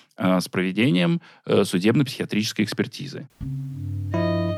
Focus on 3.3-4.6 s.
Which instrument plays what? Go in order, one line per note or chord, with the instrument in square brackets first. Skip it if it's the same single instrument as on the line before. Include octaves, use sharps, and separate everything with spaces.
[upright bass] C#3 C4
[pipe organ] G2
[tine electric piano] F3 E4 [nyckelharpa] D#5